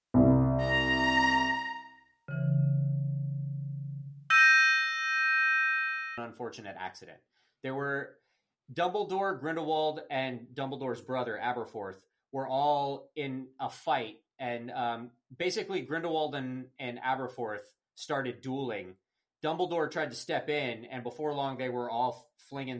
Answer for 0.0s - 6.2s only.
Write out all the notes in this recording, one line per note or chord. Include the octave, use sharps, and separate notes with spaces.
C2
A#5
C#3 E3
E6 G6 A#6 D#7